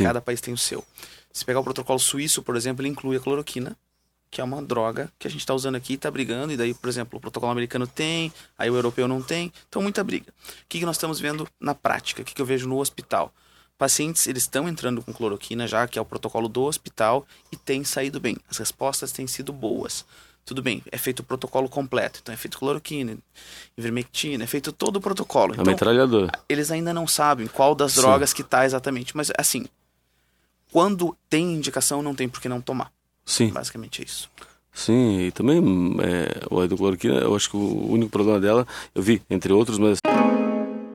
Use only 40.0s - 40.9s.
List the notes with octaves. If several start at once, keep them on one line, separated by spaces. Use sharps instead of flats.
A3 B3 C4 D#4 G#4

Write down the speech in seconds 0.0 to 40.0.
Cada país tem o seu. Se pegar o protocolo suíço, por exemplo, ele inclui a cloroquina, que é uma droga que a gente está usando aqui e está brigando. E daí, por exemplo, o protocolo americano tem, aí o europeu não tem. Então, muita briga. O que, que nós estamos vendo na prática? O que, que eu vejo no hospital? Pacientes, eles estão entrando com cloroquina já, que é o protocolo do hospital, e tem saído bem. As respostas têm sido boas. Tudo bem, é feito o protocolo completo. Então, é feito cloroquina, ivermectina, é feito todo o protocolo. É Então, metralhadora. eles ainda não sabem qual das Sim. drogas que tá exatamente. Mas, assim, quando tem indicação, não tem por que não tomar. Sim, Basicamente é isso. Sim, e também é, a hidrocloroquina, eu acho que o único problema dela, eu vi, entre outros, mas